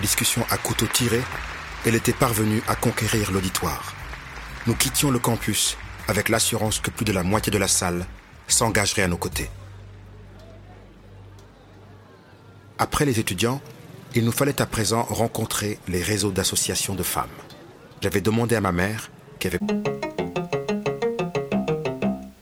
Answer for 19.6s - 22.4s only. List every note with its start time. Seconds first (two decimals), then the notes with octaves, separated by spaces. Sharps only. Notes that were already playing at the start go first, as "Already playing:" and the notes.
Already playing: C#2
19.69 G#3
19.86 C#3
20.03 D#4
20.19 F2
20.36 F3
20.53 C#3
20.69 G#3
20.86 C#3
21.02 A#3
21.19 F3
21.35 C#3
21.52 C2
21.68 D#3
21.85 C3
22.02 C2